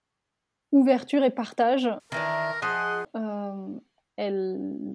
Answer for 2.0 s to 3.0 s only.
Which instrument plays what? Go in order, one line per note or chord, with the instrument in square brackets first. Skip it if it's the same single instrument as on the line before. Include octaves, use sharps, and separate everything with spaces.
[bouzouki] D#3 E3 D4 [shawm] A#4
[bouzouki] F3 G#4 D#5 [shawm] F#5